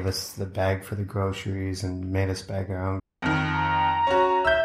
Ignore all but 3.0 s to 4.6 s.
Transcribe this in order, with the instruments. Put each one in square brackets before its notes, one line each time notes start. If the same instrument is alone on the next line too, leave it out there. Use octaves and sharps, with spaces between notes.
[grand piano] F2 D#3
[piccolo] A#5
[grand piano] C#4 F#4
[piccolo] E5 [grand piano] E6 G6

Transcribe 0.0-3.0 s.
us the bag for the groceries and made us bag our own